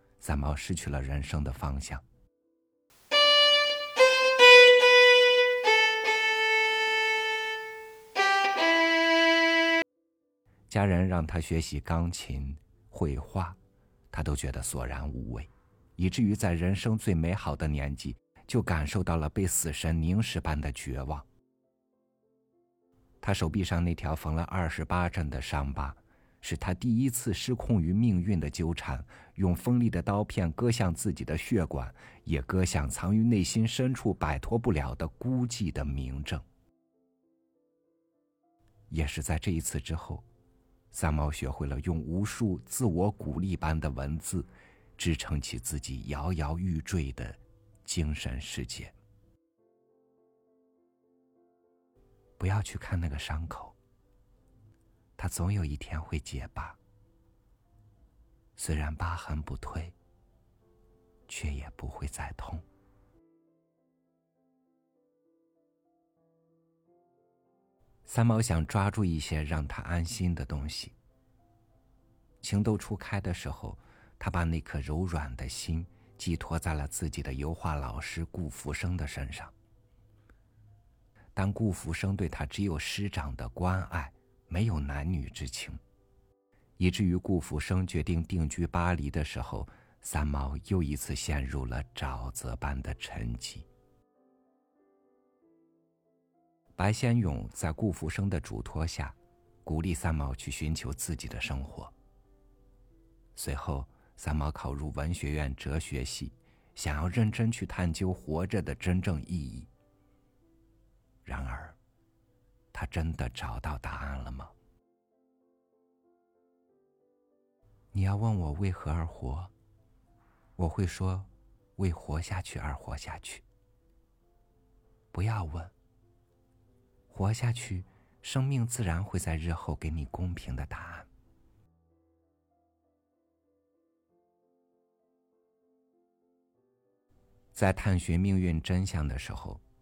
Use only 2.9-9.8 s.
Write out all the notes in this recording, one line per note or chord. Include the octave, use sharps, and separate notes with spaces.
D5
C5
B4
B4
A4
A4
G4
E4